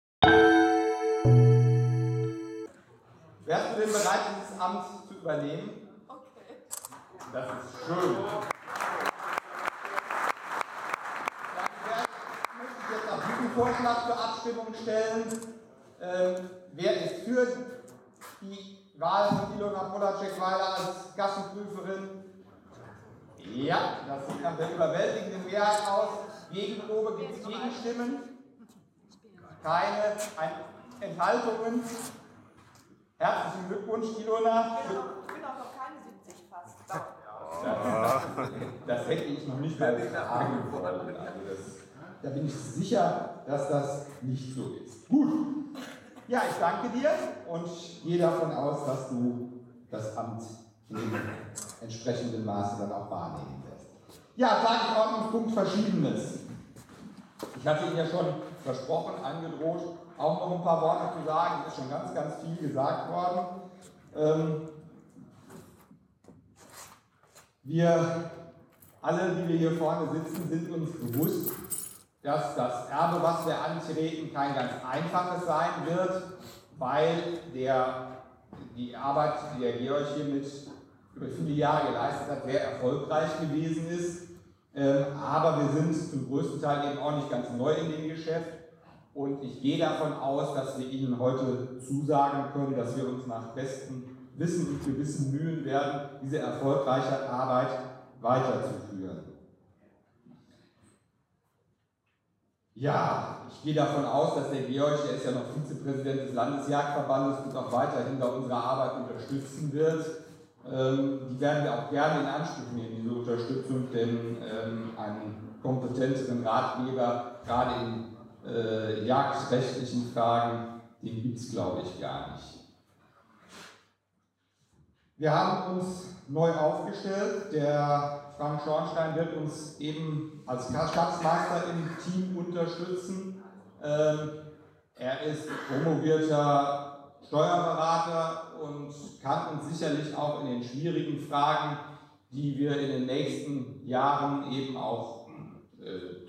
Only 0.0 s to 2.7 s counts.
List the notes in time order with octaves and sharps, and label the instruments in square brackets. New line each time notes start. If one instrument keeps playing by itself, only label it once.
[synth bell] E4 A4 [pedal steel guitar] F#5 G6
[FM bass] B2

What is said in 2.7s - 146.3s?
Wärst du denn bereit, dieses Amt zu übernehmen? Okay. Das ist schön. Dann möchte ich jetzt auch diesen Vorschlag zur Abstimmung stellen. Ähm, wer ist für die Wahl von Ilona Polacek-Weiler als Kassenprüferin? Ja, das sieht nach der überwältigenden Mehrheit aus. Gegenprobe, gibt es Gegenstimmen? Keine Ein Enthaltungen? Herzlichen Glückwunsch, Ilona. Ich bin auch noch keine 70 fast. Das, das hätte ich noch nicht mal fragen wollen. Also das, da bin ich sicher, dass das nicht so ist. Gut. Ja, ich danke dir und gehe davon aus, dass du das Amt in entsprechendem Maße dann auch wahrnehmen wirst. Ja, Tagesordnungspunkt Verschiedenes. Ich hatte Ihnen ja schon versprochen, angedroht, auch noch ein paar Worte zu sagen. Es ist schon ganz, ganz viel gesagt worden. Ähm, wir alle, die wir hier vorne sitzen, sind uns bewusst, dass das Erbe, was wir antreten, kein ganz einfaches sein wird, weil der, die Arbeit, die der Georg hier mit über viele Jahre geleistet hat, sehr erfolgreich gewesen ist. Ähm, aber wir sind zum größten Teil eben auch nicht ganz neu in dem Geschäft. Und ich gehe davon aus, dass wir Ihnen heute zusagen können, dass wir uns nach bestem Wissen und Gewissen mühen werden, diese erfolgreiche Arbeit weiterzuführen. Ja, ich gehe davon aus, dass der Georg, der ist ja noch Vizepräsident des Landesjagdverbandes, uns auch weiterhin bei unserer Arbeit unterstützen wird. Ähm, die werden wir auch gerne in Anspruch nehmen, diese Unterstützung, denn ähm, einen kompetenteren Ratgeber, gerade in äh, jagdrechtlichen Fragen, den gibt es, glaube ich, gar nicht. Wir haben uns neu aufgestellt. Der Frank Schornstein wird uns eben als Schatzmeister im Team unterstützen. Ähm, er ist promovierter Steuerberater und kann uns sicherlich auch in den schwierigen Fragen, die wir in den nächsten Jahren eben auch äh,